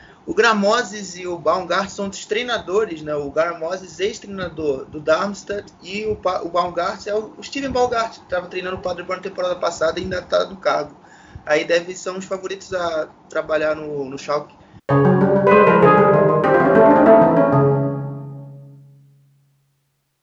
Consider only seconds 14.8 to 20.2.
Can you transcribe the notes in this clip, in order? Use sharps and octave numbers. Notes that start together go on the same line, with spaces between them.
C#3 C#5
F#3
G3
G3
B4
G#3 C5
F3 A#4
D3 G#4
G3
D#3
D#3
C4 G4
F4
E3 C#4
A3 C#4
D4
C4
D#4
A3 E4
E3
C#4
C#3